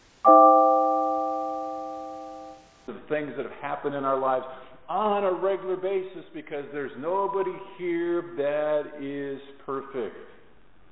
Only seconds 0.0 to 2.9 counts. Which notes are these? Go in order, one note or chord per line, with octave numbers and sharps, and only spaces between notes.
D#4 C5 E5 G5 D6